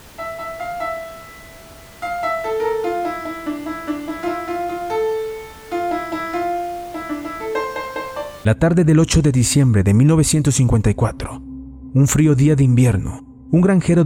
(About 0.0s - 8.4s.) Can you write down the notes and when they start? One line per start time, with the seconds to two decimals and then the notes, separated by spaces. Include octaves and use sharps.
0.18 E5
0.39 E5
0.60 F5
0.80 E5
2.02 F5
2.23 E5
2.44 A4
2.60 A#4
2.63 A4
2.84 F4
3.05 E4
3.25 E4
3.46 D4
3.66 E4
3.87 D4
4.08 E4
4.23 F4
4.27 E4
4.48 F4
4.69 F4
4.90 A4
5.71 F4
5.91 E4
6.12 E4
6.33 F4
6.94 E4
7.09 D4
7.25 E4
7.40 A4
7.55 C5
7.76 C5
7.96 C5
8.16 D5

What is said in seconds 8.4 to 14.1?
la tarde del 8 de diciembre de 1954, un frío día de invierno, un granjero